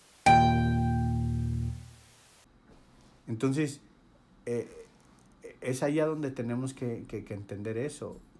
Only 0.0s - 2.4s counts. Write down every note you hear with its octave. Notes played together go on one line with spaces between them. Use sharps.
D#2 A#2 G5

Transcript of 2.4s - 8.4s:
Entonces, eh, es allá donde tenemos que, que- que entender eso.